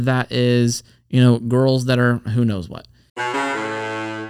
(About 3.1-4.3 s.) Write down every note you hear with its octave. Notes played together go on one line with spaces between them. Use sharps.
B2
C#3
A2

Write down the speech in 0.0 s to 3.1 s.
that is you know girls that are who knows what.